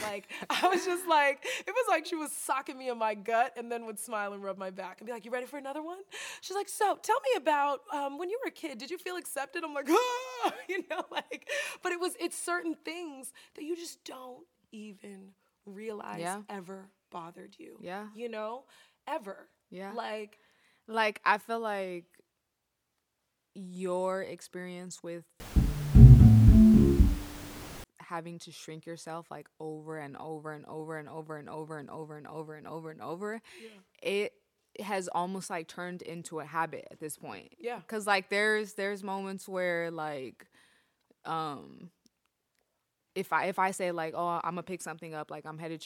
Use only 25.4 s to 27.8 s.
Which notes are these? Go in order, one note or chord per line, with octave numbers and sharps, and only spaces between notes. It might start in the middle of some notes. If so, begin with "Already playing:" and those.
D3
A#1 C3
A2 B3
A3 F4
C#2 F4
D4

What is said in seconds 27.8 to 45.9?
having to shrink yourself like over and over and over and over and over and over and over and over and over it has almost like turned into a habit at this point. Yeah. Because like there's there's moments where like um if I if I say like oh I'm gonna pick something up like I'm headed